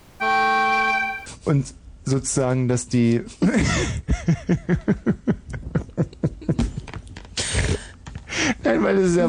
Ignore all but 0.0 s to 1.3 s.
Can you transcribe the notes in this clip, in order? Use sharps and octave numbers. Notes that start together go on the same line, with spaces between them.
A3 G5